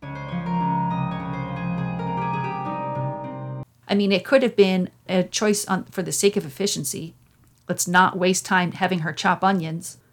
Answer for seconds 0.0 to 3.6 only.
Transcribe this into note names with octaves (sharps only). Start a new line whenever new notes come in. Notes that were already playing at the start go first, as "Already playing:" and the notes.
C#2 C#5
C5
F3 C#5
A#4
C#2
C3 D#5
C#5
C#2
C5
F3
G#4
C3 G#4
A#4
C4
G4 G#4
C3 G#4
G4
G3 D#4
C3
C4